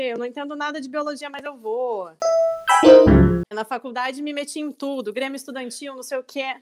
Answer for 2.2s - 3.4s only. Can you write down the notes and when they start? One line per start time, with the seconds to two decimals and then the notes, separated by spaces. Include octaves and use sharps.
2.22 E5
2.68 G5 G#5 B5 E6 G6
2.83 D#4 E4 A#4 C5 D#5
3.06 C#2 G#2 C#3 F3 F#3 G#3
3.23 F3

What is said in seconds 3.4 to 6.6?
Na faculdade me meti em tudo, Grêmio Estudantil, não sei o que.